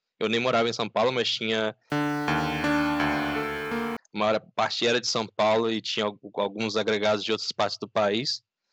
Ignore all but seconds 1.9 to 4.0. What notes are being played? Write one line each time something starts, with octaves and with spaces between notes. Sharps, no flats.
D3
D#2
D4
D2
A4
A#3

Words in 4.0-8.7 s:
uma parte era de São Paulo e tinha alguns agregados de outras partes do país,